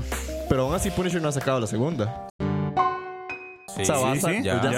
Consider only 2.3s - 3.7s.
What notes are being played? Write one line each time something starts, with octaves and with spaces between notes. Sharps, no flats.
F#2 D3 G3
F#4 F#5 C6
D#7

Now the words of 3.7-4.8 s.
Sí, o sea, va a sí, sa- sí, ya, ya.